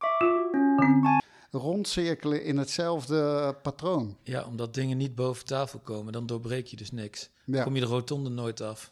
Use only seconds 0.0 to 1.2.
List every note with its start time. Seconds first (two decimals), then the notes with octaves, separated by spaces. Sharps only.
0.01 E5 C#6 D6
0.21 F4
0.36 F#4
0.54 C#4
0.79 D3 C4
1.03 G#5 A5 C#6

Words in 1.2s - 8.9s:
rondcirkelen in hetzelfde patroon. ja, omdat dingen niet boven tafel komen... dan doorbreek je dus niks. Kom je de rotonde nooit af.